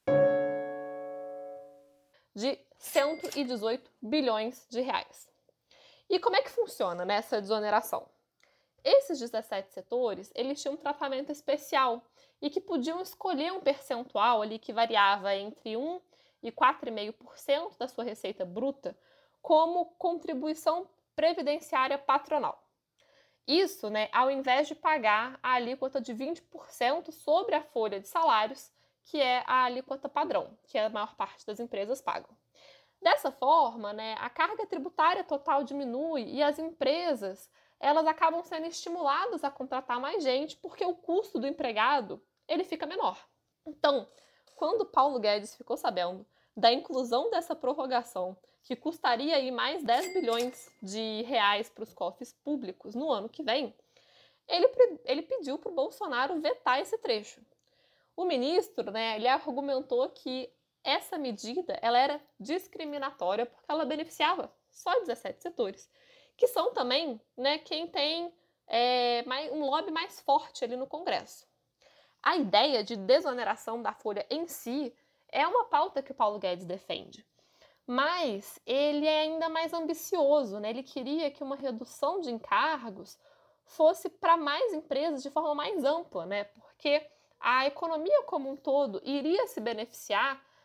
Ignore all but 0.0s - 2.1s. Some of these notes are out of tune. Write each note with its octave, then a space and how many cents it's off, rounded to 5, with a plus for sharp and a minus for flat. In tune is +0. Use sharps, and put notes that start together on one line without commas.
D3 -5 C#5 +0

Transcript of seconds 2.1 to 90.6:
de 118 bilhões de reais. E como é que funciona né, desoneração? Esses 17 setores, eles tinham um tratamento especial e que podiam escolher um percentual ali que variava entre 1 e 4,5% da sua receita bruta como contribuição previdenciária patronal. Isso, né, ao invés de pagar a alíquota de 20% sobre a folha de salários, que é a alíquota padrão, que a maior parte das empresas pagam. Dessa forma, né, a carga tributária total diminui e as empresas elas acabam sendo estimuladas a contratar mais gente porque o custo do empregado ele fica menor. Então, quando Paulo Guedes ficou sabendo da inclusão dessa prorrogação, que custaria aí mais 10 bilhões de reais para os cofres públicos no ano que vem, ele, ele pediu para o Bolsonaro vetar esse trecho. O ministro, né, ele argumentou que essa medida ela era discriminatória porque ela beneficiava só 17 setores que são também né, quem tem é, mais, um lobby mais forte ali no Congresso. A ideia de desoneração da folha em si é uma pauta que o Paulo Guedes defende. Mas ele é ainda mais ambicioso, né? Ele queria que uma redução de encargos fosse para mais empresas de forma mais ampla, né? Porque a economia como um todo iria se beneficiar